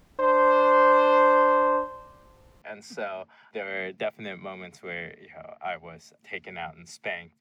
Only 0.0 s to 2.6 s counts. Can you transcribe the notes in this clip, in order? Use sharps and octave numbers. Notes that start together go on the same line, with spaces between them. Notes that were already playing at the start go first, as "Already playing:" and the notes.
D4 C5